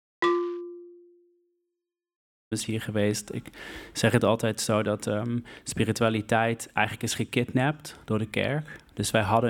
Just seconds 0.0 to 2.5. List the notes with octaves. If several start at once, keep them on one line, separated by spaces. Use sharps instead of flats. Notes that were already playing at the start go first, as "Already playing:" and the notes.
F4 D6